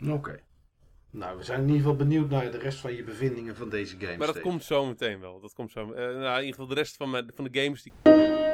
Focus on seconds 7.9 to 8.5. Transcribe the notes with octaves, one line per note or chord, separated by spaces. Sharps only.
D#4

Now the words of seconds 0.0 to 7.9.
Oké. Okay. Nou, we zijn in ieder geval benieuwd naar de rest van je bevindingen van deze games. Maar dat komt zo meteen wel. Dat komt zo, nou, in ieder geval de rest van, mijn, van de games die